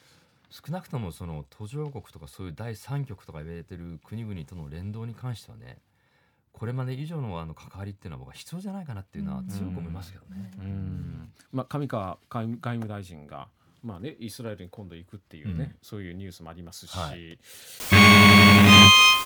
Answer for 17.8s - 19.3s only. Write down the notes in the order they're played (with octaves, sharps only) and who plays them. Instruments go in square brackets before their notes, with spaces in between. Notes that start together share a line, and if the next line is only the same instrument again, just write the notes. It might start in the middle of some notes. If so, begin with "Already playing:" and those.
[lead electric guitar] G2 G#3 [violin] C#6
[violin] C6 D#6